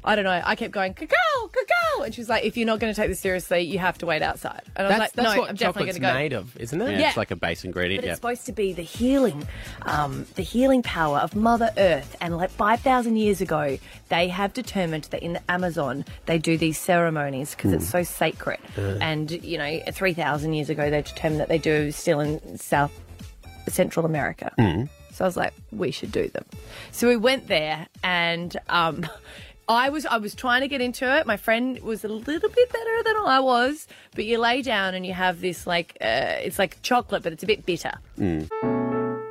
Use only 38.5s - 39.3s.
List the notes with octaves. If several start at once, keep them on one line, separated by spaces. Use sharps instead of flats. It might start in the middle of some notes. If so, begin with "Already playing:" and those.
Already playing: A4
B2 A3 C#4
A4